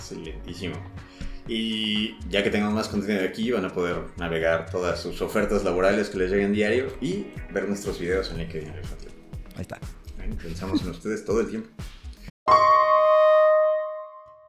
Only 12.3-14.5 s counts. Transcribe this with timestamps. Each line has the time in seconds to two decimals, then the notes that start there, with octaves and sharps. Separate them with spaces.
12.48 D#5 C6 C#6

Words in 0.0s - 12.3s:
Excelentísimo. Y ya que tengan más contenido aquí, van a poder navegar todas sus ofertas laborales que les lleguen diario y ver nuestros videos en LinkedIn. Ahí está. Pensamos en ustedes todo el tiempo.